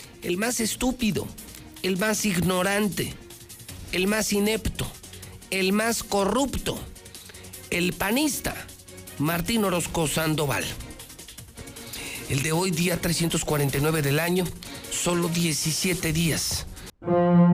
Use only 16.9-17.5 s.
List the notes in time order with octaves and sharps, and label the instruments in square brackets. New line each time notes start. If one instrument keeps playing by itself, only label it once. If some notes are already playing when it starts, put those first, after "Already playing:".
[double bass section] F3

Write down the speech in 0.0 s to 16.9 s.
El más estúpido, el más ignorante, el más inepto, el más corrupto, el panista, Martín Orozco Sandoval. El de hoy, día 349 del año, solo 17 días